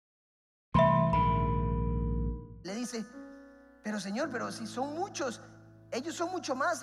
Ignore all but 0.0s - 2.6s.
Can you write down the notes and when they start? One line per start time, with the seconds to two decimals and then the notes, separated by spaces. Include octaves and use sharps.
0.74 C2 E3 A3 E5 B5 C6
1.13 A#1 G#2 D#3 B5